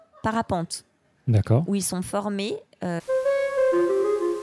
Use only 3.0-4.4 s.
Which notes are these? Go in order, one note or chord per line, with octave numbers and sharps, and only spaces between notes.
C5
C#5
C5
F4
G4
G#4
F4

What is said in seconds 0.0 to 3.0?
parapente D'accord. où ils sont formés